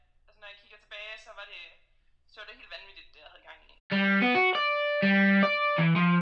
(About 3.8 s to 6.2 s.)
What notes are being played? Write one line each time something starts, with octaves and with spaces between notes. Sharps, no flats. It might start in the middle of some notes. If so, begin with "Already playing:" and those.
G3
B3
F#4
D5
G3
D5
E3
F3